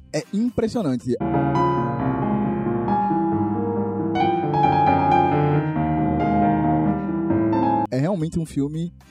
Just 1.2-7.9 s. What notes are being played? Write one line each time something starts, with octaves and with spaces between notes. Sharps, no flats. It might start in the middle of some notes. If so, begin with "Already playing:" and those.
Already playing: D#2 C#3 E3 G3
C#3
F3 B5
A#2
C2
G#3
F3
A#2
G3 G#5
E3
G#2
A#3
G3
E3
F#5
F3 G5
D3
G#5
F#2 G5
G#5
F#2 G5
G#5
F3 G5
D3
D#3
D#2
E1
G#3 F5
D#3
D#2
G3
E3
A2
C4 A5
G#5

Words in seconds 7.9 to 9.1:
É realmente um filme